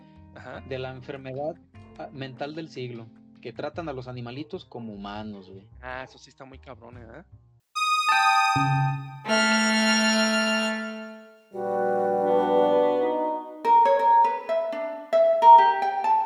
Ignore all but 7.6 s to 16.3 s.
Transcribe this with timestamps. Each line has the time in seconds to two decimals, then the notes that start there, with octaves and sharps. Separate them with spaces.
7.75 D#6
8.09 G5 A5
8.56 C#3
9.26 A3 F6
11.53 A#1 G3 F#4 B4
12.21 B3 D4
13.01 D#4
13.65 A#4
13.85 C#5
13.99 A#4
14.24 B4
14.49 E5
14.72 D4
15.13 E5
15.42 A#4
15.58 G4
15.82 G5
16.04 A5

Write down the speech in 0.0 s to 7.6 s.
ajá. de la enfermedad ah, mental del siglo, que tratan a los animalitos como humanos, güey. Ah, eso sí está muy cabrón, ¿eh?